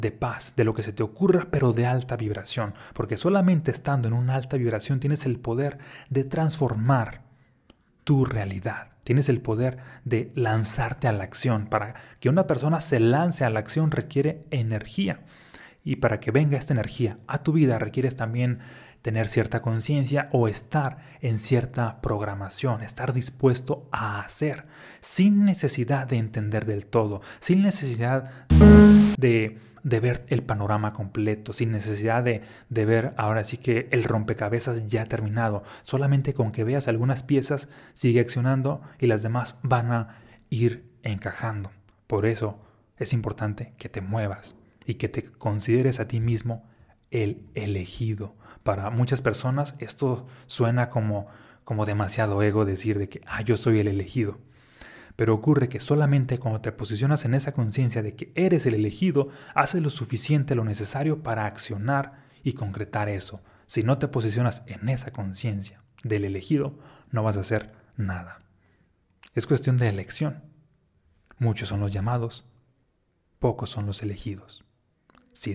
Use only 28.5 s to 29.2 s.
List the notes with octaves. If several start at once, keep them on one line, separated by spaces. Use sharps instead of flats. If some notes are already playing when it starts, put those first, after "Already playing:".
Already playing: D#2 D#3 A#3
G#3